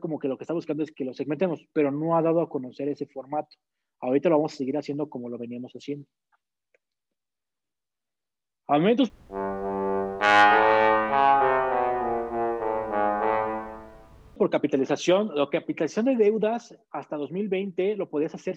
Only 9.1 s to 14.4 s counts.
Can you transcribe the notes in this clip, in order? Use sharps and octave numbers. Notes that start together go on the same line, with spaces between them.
G2
G2
G#2
A2
C#3
C3
B2
A#2
A#2
A2
G#2
A2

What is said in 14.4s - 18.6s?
por capitalización. La capitalización de deudas hasta 2020 lo podías hacer